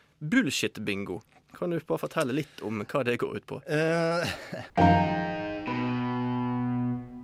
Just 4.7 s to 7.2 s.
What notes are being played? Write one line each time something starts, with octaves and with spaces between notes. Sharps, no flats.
F#2 D#3 F3 G#3 D#4 F5 G5 A#5
B2 B4